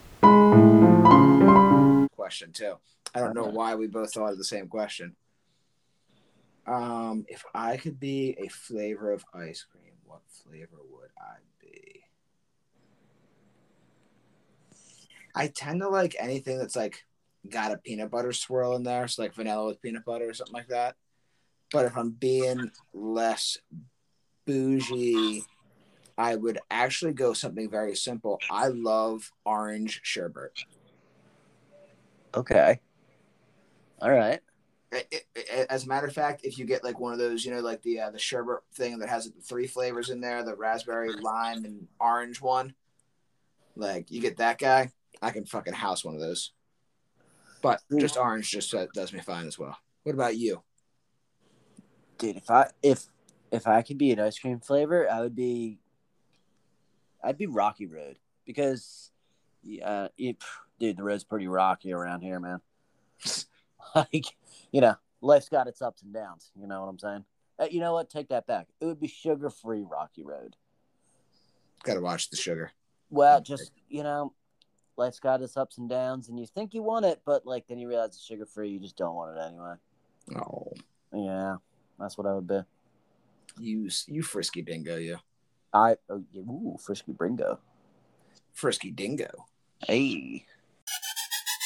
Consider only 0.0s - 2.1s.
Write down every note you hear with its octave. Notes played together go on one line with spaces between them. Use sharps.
G#3 B5
A2
F3
B5
C#3 C6
G3
C6
B5
C#3